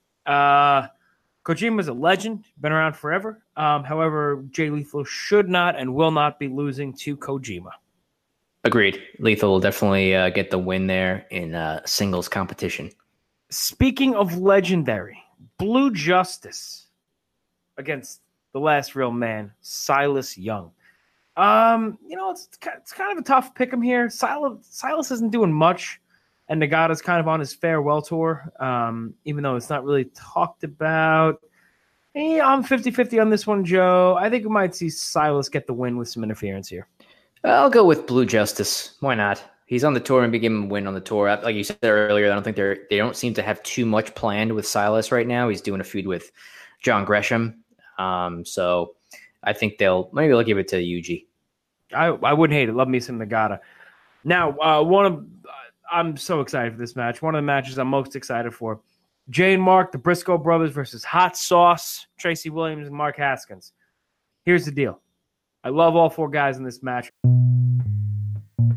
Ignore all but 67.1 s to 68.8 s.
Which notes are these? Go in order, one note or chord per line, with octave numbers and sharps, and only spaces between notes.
B2
G#2
A#2